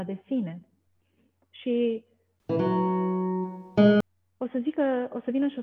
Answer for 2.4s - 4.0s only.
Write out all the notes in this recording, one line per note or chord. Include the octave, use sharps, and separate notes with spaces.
E3
F#3
G#3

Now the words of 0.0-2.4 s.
de sine. Și